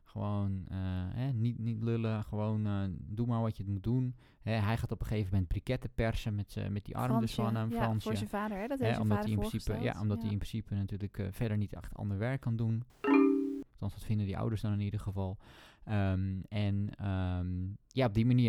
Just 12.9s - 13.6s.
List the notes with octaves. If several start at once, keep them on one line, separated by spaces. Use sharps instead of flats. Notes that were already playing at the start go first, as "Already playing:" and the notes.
C#4 D#4 G4 G#4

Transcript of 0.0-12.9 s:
gewoon eh, hè, niet, niet lullen, gewoon eh, doe maar wat je moet doen. Hè, hij gaat op een gegeven moment briketten persen met, met die arm dus van hem, ja, Fransje. voor zijn vader, hè? Dat heeft omdat vader hij in principe, ja, omdat hij in principe natuurlijk eh, verder niet echt ander werk kan doen.